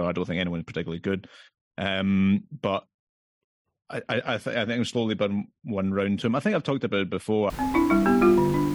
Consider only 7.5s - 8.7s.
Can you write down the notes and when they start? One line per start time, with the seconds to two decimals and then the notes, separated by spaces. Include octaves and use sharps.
7.59 C4
7.74 D4 E4
7.90 G3 E4
8.06 B3 G4
8.22 G3 F4
8.38 D3
8.54 D4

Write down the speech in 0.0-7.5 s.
I don't think anyone particularly good. Um, but I, I, th- I think I'm slowly been one round to him. I think I've talked about it before.